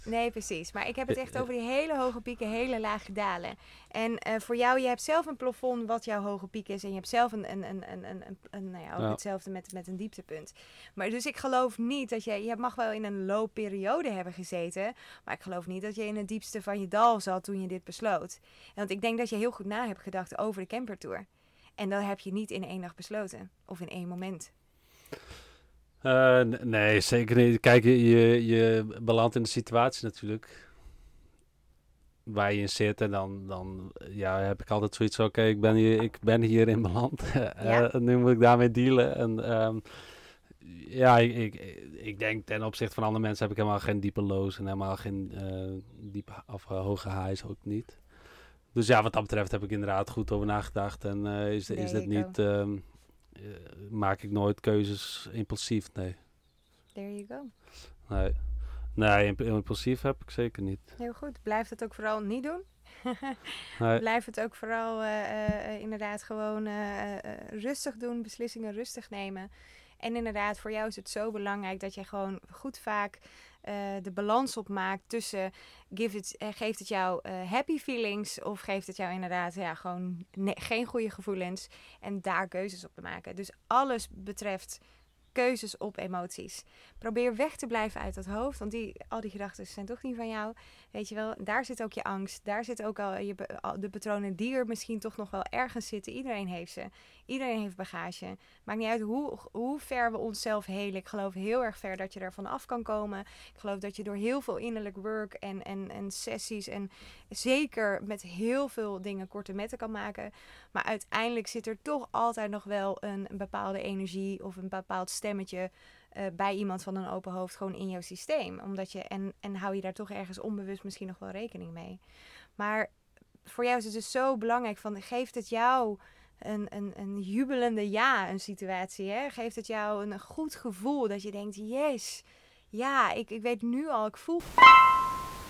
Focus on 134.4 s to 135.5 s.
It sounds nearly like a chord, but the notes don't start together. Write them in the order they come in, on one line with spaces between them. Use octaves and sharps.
B5 C6 E6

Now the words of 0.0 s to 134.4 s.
Nee, precies. Maar ik heb het echt over die hele hoge pieken, hele lage dalen. En eh, voor jou, je hebt zelf een plafond wat jouw hoge piek is. En je hebt zelf een, een, een, een, een, een- een- nou ja, ook Ja. hetzelfde met, met een dieptepunt. Maar dus ik geloof niet dat je, je mag wel in een low periode hebben gezeten. Maar ik geloof niet dat je in het diepste van je dal zat toen je dit besloot. Want ik denk dat je heel goed na hebt gedacht over de campertour. En dat heb je niet in één dag besloten. Of in één moment. Eh, nee, zeker niet. Kijk, je, je, belandt in de situatie natuurlijk waar je in zit. En dan, dan ja, heb ik altijd zoiets van, oké, ik ben hier, ik ben hierin beland. Ja. Eh, nu moet ik daarmee dealen. En ehm, ja, ik, ik, ik denk ten opzichte van andere mensen heb ik helemaal geen diepe lows en helemaal geen eh, diepe of eh, hoge highs ook niet. Dus ja, wat dat betreft heb ik inderdaad goed over nagedacht. En eh, is, is dit niet, ehm, eh, maak ik nooit keuzes impulsief, nee. There you go. Nee, nee imp- impulsief heb ik zeker niet. Heel goed. Blijf het ook vooral niet doen. Nee, Blijf het ook vooral inderdaad gewoon rustig doen, beslissingen rustig nemen. En inderdaad, voor jou is het zo belangrijk dat je gewoon goed vaak eh, de balans opmaakt tussen eh, geeft het jou eh, happy feelings of geeft het jou inderdaad ja, gewoon geen goede gevoelens en daar keuzes op te maken. Dus alles betreft keuzes op emoties. Probeer weg te blijven uit dat hoofd, want die, al die gedachten zijn toch niet van jou. Weet je wel, daar zit ook je angst. Daar zit ook al je, de patronen die er misschien toch nog wel ergens zitten. Iedereen heeft ze. Iedereen heeft bagage. Maakt niet uit hoe, hoe ver we onszelf helen. Ik geloof heel erg ver dat je ervan af kan komen. Ik geloof dat je door heel veel innerlijk work en, en, en sessies en zeker met heel veel dingen korte metten kan maken. Maar uiteindelijk zit er toch altijd nog wel een bepaalde energie of een bepaald stemmetje eh, bij iemand van een open hoofd gewoon in jouw systeem. Omdat je, en, en hou je daar toch ergens onbewust misschien nog wel rekening mee. Maar voor jou is het dus zo belangrijk van geeft het jou een, een, een jubelende ja, een situatie. Hè? Geeft het jou een goed gevoel dat je denkt, yes, ja, ik, ik weet nu al, ik voel